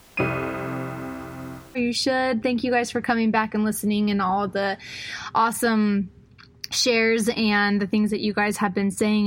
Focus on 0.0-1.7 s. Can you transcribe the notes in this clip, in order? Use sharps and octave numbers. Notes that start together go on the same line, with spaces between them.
C2 F2 D#7